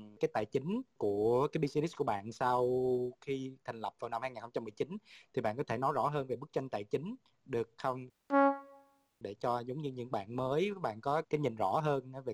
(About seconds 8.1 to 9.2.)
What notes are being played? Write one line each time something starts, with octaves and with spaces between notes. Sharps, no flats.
C#4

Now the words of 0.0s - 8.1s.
cái tài chính của cái business của bạn sau khi thành lập vào năm 2019 thì bạn có thể nói rõ hơn về bức tranh tài chính được không?